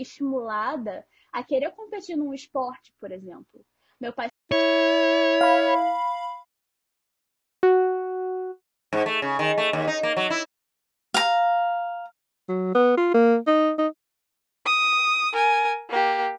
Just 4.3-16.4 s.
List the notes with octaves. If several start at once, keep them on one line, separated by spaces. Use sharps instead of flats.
E4 C#5
F5 B5
F#4
G#2
A3
C#3
D#3
A3
D#2
D#4
A#3
F#3
E4
F5 A#5
F#3
B3
F4
A#3
D#4
D#4
D#6
A#4 G#5
A#3 G4